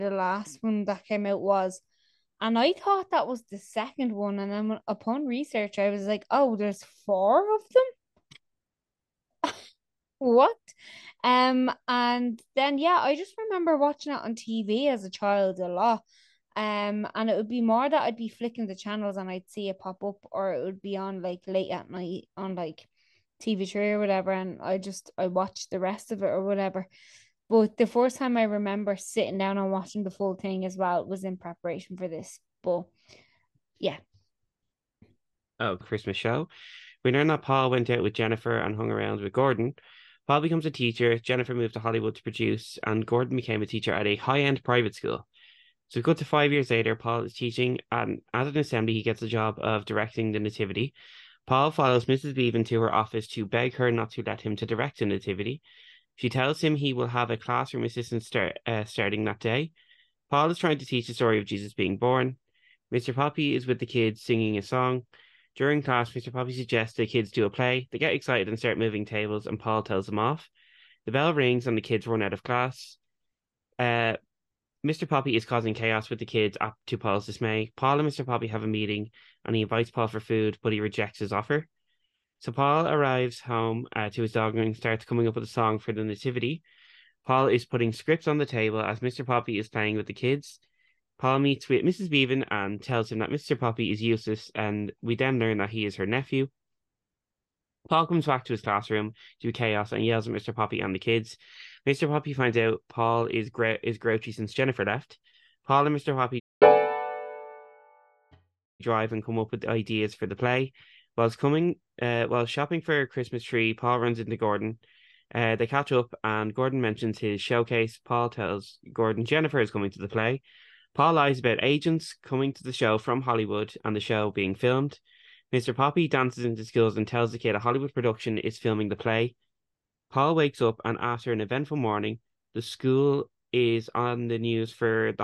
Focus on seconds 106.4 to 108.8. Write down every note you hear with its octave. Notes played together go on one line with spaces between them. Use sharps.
A4 B4 D5 F#5 G#5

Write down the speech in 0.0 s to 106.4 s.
the last one that came out was. And I thought that was the second one. And then upon research, I was like, oh, there's four of them. What? Um, and then yeah, I just remember watching it on TV as a child a lot. Um, and it would be more that I'd be flicking the channels and I'd see it pop up, or it would be on like late at night on like TV3 or whatever, and I just I watched the rest of it or whatever. But the first time I remember sitting down and watching the full thing as well was in preparation for this. But yeah, Oh, Christmas show. We learn that Paul went out with Jennifer and hung around with Gordon. Paul becomes a teacher. Jennifer moved to Hollywood to produce, and Gordon became a teacher at a high-end private school. So go to five years later. Paul is teaching, and at an assembly, he gets the job of directing the Nativity. Paul follows Mrs. Bevan to her office to beg her not to let him to direct the Nativity. She tells him he will have a classroom assistant start, uh, starting that day. Paul is trying to teach the story of Jesus being born. Mr. Poppy is with the kids singing a song. During class, Mr. Poppy suggests the kids do a play. They get excited and start moving tables, and Paul tells them off. The bell rings and the kids run out of class. Uh, Mr. Poppy is causing chaos with the kids up to Paul's dismay. Paul and Mr. Poppy have a meeting and he invites Paul for food, but he rejects his offer. So Paul arrives home uh, to his dog and starts coming up with a song for the Nativity. Paul is putting scripts on the table as Mr. Poppy is playing with the kids. Paul meets Mrs. Bevan and tells him that Mr. Poppy is useless, and we then learn that he is her nephew. Paul comes back to his classroom to chaos and yells at Mr. Poppy and the kids. Mr. Poppy finds out Paul is grou- is grouchy since Jennifer left. Paul and Mr. Poppy